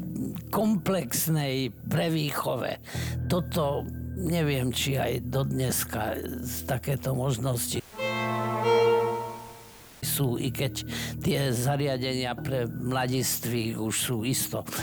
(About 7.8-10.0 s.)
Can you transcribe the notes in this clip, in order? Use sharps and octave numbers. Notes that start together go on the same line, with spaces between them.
A#2 A3 C5
A#4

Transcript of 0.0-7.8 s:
komplexnej prevýchove. Toto neviem, či aj do dneska takéto možnosti